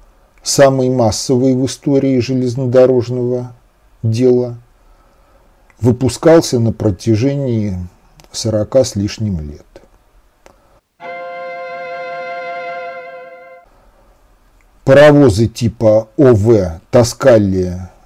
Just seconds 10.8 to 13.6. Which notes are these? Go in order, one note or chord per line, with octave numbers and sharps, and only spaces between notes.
C5 F5